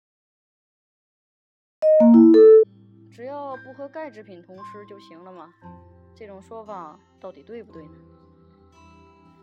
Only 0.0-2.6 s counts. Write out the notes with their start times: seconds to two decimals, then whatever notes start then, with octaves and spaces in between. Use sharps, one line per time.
1.82 D#5
2.00 A#3
2.14 E4
2.34 A4